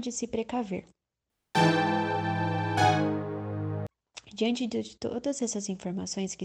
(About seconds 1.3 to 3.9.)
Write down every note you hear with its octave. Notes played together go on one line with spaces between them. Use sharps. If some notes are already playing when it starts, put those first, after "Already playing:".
G#2 E3 G5 A5
G#2 D#3 F#5 G#5